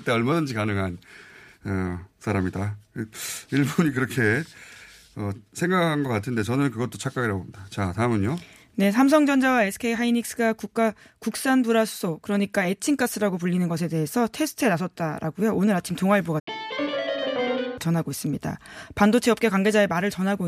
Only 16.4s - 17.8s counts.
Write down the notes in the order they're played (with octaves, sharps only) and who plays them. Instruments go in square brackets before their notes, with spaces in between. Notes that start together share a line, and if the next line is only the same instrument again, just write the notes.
[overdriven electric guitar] A4
C5
[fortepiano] D4 [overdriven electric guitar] C#5
[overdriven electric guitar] D5
[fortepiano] C#4
[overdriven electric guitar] E5
[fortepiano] C#4 [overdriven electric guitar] D#5
[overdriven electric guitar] D#5
[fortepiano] C4
[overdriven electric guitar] D5
[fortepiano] B3 [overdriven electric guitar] C5
[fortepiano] C4 [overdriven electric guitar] A#4
[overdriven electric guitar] B4